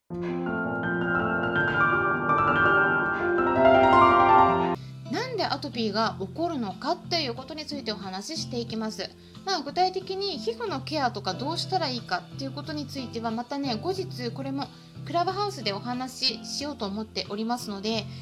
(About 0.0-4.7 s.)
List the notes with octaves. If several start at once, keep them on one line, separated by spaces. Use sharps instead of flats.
F3
C4
A3 F6
A#2
F3 G6
C4 F6
E6
A3 F6
A#2
F6
D3 G6
F6
E2
D6
G3 D6
E2
D3 D6
E6
E2 F6
G6
G3 F6
E2
G3
F4
C4 E6
A#5
C3 E5
F5
G3 G5
A#5
F4 C6
D6
C4 C6
G5
C3 A5
A#5
F3